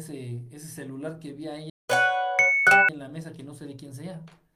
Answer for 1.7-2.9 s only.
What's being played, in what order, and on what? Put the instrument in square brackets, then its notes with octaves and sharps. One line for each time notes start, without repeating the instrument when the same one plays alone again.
[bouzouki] B4 C#5 F#5
[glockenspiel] C#7
[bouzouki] F#3 G3 [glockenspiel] F#6 E7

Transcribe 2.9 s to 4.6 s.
en la mesa que no sé de quién sea.